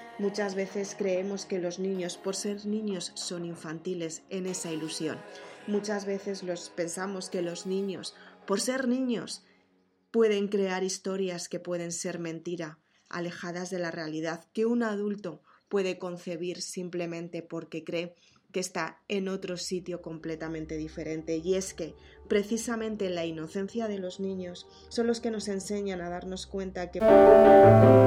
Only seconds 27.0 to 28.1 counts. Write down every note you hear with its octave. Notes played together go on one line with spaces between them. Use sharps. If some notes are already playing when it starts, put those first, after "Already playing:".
Already playing: A3
D4 G4
A3
D4 G4
A2
G3 C4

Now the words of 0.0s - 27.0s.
Muchas veces creemos que los niños por ser niños son infantiles en esa ilusión. Muchas veces los pensamos que los niños por ser niños pueden crear historias que pueden ser mentira, alejadas de la realidad que un adulto puede concebir simplemente porque cree que está en otro sitio completamente diferente. Y es que precisamente la inocencia de los niños son los que nos enseñan a darnos cuenta que